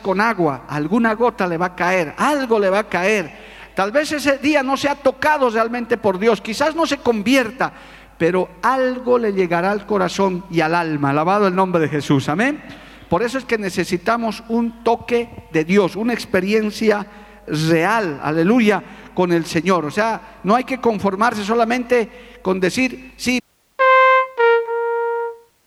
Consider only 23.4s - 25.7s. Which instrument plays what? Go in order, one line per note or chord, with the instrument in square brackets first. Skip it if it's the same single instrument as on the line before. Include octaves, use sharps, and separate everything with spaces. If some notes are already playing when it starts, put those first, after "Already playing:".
[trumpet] C5
A#4
A#4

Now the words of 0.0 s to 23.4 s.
con agua, alguna gota le va a caer, algo le va a caer. Tal vez ese día no se ha tocado realmente por Dios, quizás no se convierta, pero algo le llegará al corazón y al alma. Alabado el nombre de Jesús, amén. Por eso es que necesitamos un toque de Dios, una experiencia real, aleluya, con el Señor. O sea, no hay que conformarse solamente con decir, sí,